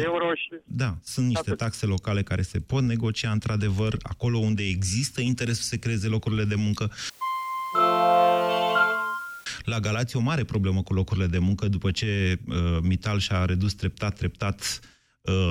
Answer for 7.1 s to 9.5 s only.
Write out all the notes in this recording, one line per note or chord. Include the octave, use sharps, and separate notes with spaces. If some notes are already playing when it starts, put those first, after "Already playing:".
C6
F3 A3 E6
F6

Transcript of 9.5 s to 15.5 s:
La Galați e o mare problemă cu locurile de muncă după ce uh, Mital și-a redus treptat, treptat uh,